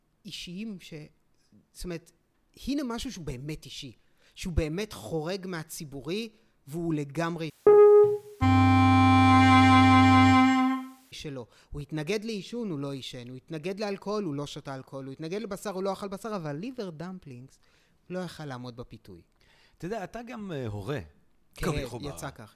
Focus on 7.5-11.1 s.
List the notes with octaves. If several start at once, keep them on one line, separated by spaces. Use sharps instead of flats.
G#4
G2 C4